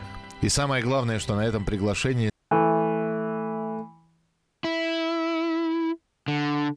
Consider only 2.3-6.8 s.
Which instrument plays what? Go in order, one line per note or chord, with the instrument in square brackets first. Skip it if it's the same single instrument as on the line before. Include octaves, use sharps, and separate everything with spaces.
[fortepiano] E3 [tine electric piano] A3
[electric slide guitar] E4
D3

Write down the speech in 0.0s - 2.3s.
И самое главное, что на этом приглашении